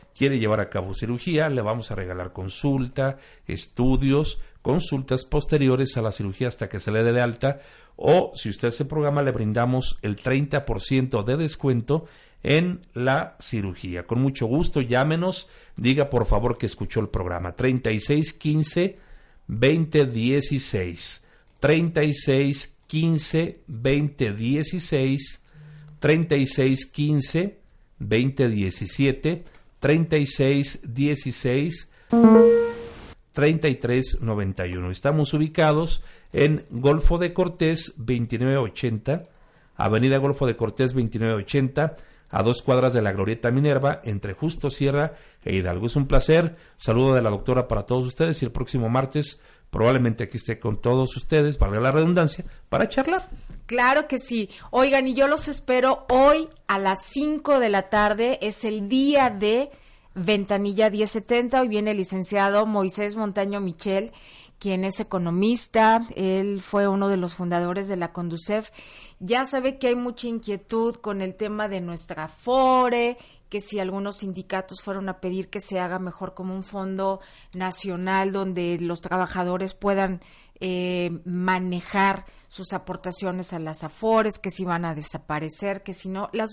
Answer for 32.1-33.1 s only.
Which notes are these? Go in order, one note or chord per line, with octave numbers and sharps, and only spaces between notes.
A#3
A3
A#4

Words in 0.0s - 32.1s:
quiere llevar a cabo cirugía, le vamos a regalar consulta, estudios, consultas posteriores a la cirugía hasta que se le dé de alta. O si usted se programa, le brindamos el 30% de descuento en la cirugía. Con mucho gusto, llámenos, diga por favor que escuchó el programa. 3615 2016 36 15 2016 36 15 2017 36 16